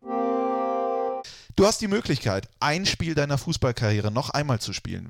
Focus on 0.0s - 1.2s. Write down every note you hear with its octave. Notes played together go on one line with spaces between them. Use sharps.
A#3 C4 G4